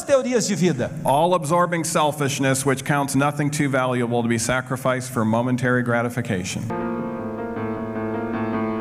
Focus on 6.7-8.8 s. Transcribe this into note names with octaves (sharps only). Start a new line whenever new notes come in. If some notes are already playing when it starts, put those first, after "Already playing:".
Already playing: A2 F3 A#3
A#3
F3
A2
A#3
A2
A2
A2
A#3
A2
A2